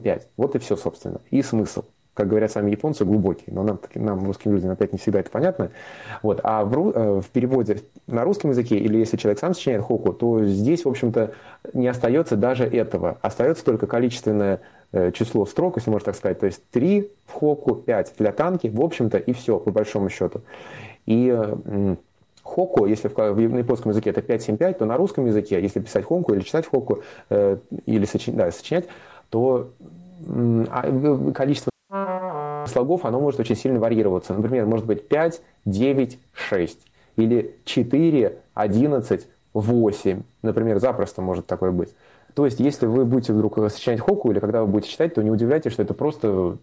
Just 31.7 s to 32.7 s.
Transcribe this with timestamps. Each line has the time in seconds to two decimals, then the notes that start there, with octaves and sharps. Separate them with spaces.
31.92 G3
32.06 F#3
32.20 F#3
32.33 D3